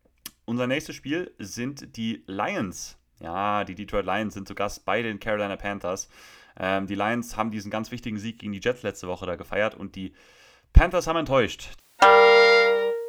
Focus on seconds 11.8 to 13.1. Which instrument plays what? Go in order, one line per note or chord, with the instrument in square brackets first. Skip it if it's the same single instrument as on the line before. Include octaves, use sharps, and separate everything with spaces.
[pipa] G3 [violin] A#4 [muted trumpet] F5